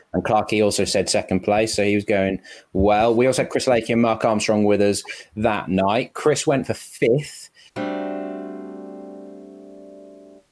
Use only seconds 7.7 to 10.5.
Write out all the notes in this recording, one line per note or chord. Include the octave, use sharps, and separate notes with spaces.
G3 A3 C4 D4 F#4